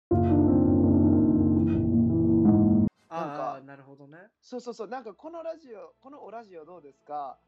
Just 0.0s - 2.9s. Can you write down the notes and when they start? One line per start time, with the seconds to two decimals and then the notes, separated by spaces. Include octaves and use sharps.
0.11 F#1 F4
0.29 D#3 D4
0.47 F#1 C4
0.65 F#1 C#4
0.83 F#1 D4
1.02 D#3
1.19 F#1 D#4
1.37 F#1
1.55 E3
1.73 A#1
1.91 A#1
2.09 E3
2.27 E3
2.45 G#2